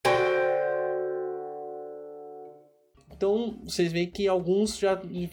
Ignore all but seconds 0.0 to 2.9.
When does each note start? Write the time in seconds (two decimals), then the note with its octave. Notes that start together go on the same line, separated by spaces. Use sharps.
0.05 D3 F#4 C5 G5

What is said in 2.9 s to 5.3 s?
então vocês veem que alguns já